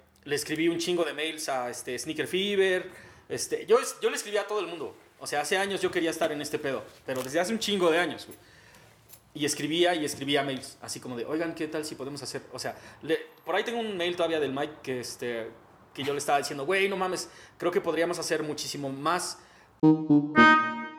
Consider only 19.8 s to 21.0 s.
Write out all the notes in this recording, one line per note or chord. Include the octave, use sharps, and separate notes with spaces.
D#3
D3
A#2 D#4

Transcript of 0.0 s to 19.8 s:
le escribí un chingo de mails a este, Sneaker Fever, este, yo, yo le escribí a todo el mundo, o sea, hace años yo quería estar en este pedo, pero desde hace un chingo de años, güey. Y escribía y escribía mails, así como de, oigan, ¿qué tal si podemos hacer? O sea, le- por ahí tengo un mail todavía del Mike que, este, que yo le estaba diciendo, güey, no mames, creo que podríamos hacer muchísimo más